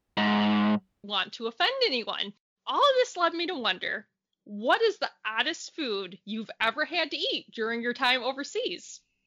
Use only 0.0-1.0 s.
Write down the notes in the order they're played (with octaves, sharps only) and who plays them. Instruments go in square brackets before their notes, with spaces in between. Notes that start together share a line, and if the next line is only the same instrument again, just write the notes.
[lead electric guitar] G#2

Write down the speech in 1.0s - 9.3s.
want to offend anyone. All of this led me to wonder what is the oddest food you've ever had to eat during your time overseas?